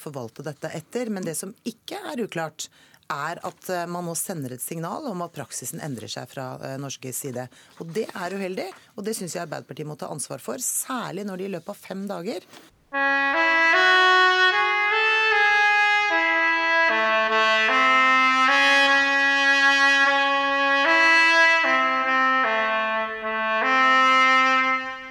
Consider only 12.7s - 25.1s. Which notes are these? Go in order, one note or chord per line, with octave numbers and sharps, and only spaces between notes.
C#4
E4
F#4
G#4
A4
G#4
E4
A3
A3
C4
C#4
C#4
C#4
E4
C4
C4
A3
A3
C4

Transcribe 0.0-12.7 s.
forvalte dette etter. Men det som ikke er uklart, er at eh, man nå sender et signal om at praksisen endrer seg fra eh, norske side. Og Det er uheldig, og det syns jeg Arbeiderpartiet må ta ansvar for. Særlig når de i løpet av fem dager